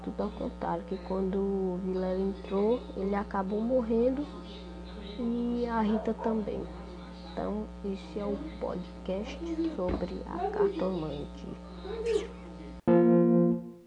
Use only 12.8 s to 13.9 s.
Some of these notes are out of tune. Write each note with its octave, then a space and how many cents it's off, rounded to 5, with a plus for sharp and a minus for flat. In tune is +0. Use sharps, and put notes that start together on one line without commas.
F3 -20 A#3 +0